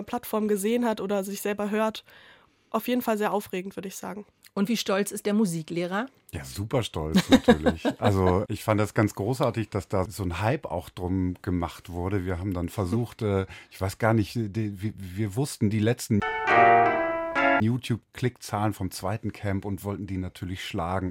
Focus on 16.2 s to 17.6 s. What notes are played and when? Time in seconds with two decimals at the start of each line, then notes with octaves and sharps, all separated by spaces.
16.22 A4 F#5
16.47 A#2 A#3 D#4 F#4 G4
16.86 E4
17.36 C#4 E4 C#5 F5 A5